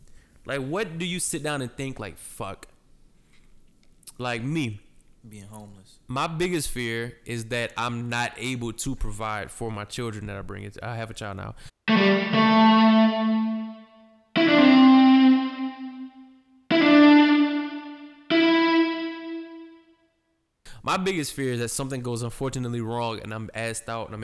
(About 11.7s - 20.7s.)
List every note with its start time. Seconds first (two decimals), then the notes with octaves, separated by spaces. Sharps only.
11.89 A3
11.97 G3
12.34 A3
14.37 E4
14.48 D4
14.58 C4
16.72 E4
16.82 D4
18.31 E4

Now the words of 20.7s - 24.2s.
My biggest fear is that something goes unfortunately wrong and I'm asked out and I'm